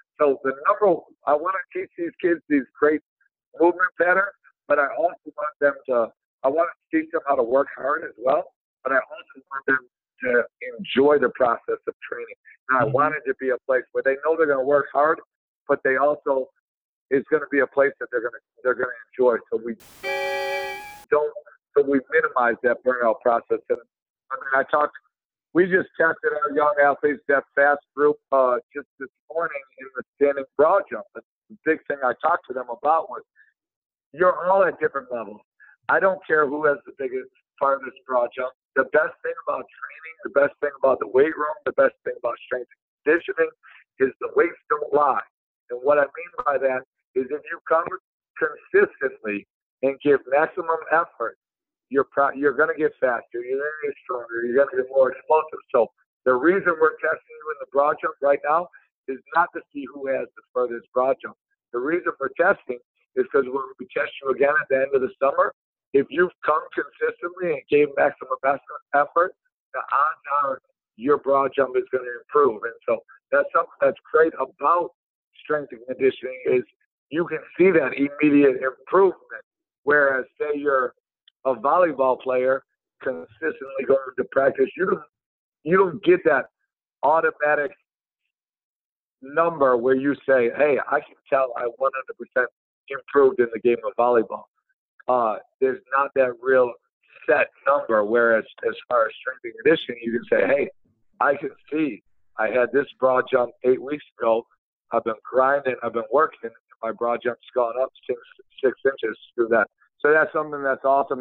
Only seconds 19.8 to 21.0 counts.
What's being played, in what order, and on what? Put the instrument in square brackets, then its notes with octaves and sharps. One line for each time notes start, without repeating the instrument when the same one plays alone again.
[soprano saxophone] G4 [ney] C#5 [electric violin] G#5 D7